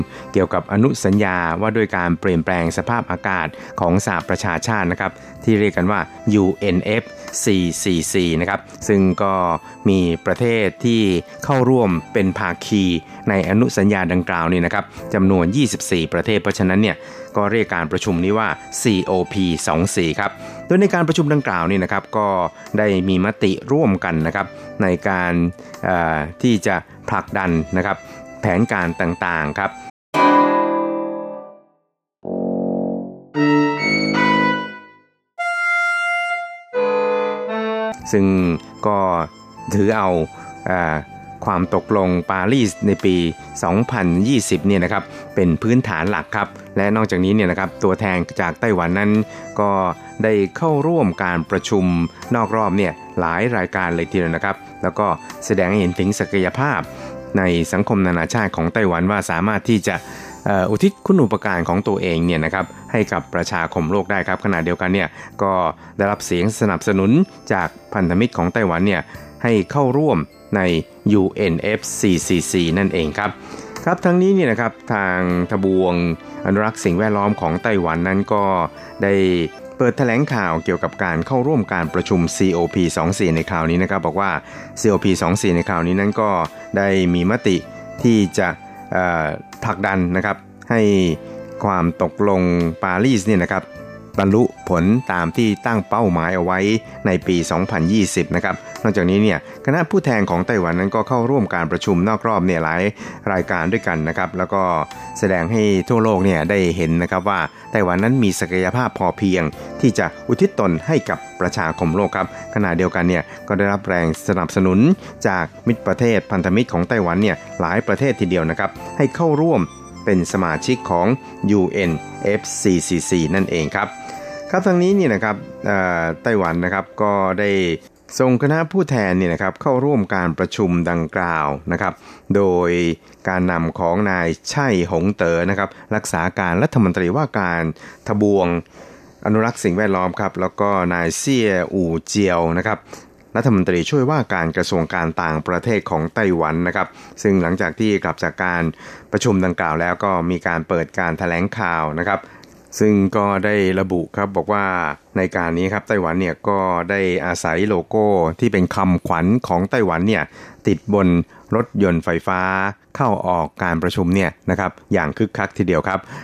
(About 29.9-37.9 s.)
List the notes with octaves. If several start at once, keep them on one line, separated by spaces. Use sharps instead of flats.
E3 G#3 C4 D4 E4 F#4
F#1
D3 E5 A#5
G#1 C#7
B4
F5
D3 G#3 B4
A3